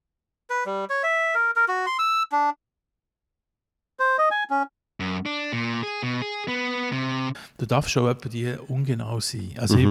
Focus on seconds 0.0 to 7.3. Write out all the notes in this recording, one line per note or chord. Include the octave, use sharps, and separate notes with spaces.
B4
G3
C#5
E5
A#4
A#4
F#4
C6
E6
D4
C5
D#5
G#5
C#4
F#2
D4
A#2
G#4
B2
G#4
B3
C3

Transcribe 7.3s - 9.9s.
du darfst schon etwa die ungenau sein. Also ich mhm.